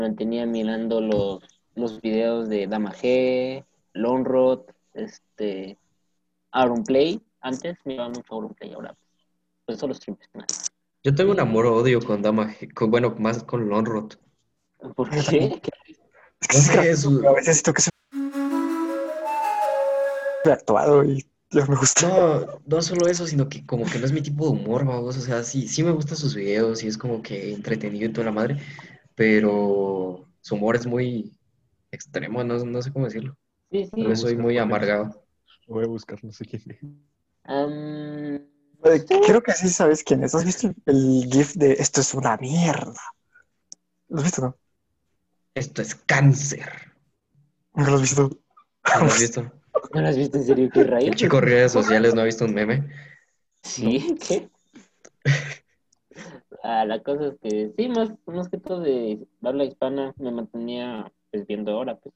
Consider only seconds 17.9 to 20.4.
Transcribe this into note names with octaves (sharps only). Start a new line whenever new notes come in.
C#4
C#4
E4
E4
C#5
D#5
A5
G#5
D#5
C#5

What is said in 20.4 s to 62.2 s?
ve actuado y ya me gusta. No, no solo eso, sino que como que no es mi tipo de humor, vamos. O sea, sí, sí me gustan sus videos y es como que entretenido y toda la madre, pero su humor es muy extremo, no, no sé cómo decirlo. Sí, sí. Soy muy amargado. Voy a buscar, no sé quién es. Creo que sí sabes quién es. ¿Has visto el, GIF de esto es una mierda? ¿Lo has visto, no? Esto es cáncer. ¿Nunca lo has visto? ¿No lo has visto? ¿No lo has visto en serio? ¿Qué rayos? El chico redes sociales no ha visto un meme. Sí, ¿qué? Ah, la cosa es que sí, más, más que todo de habla hispana me mantenía pues viendo ahora, pues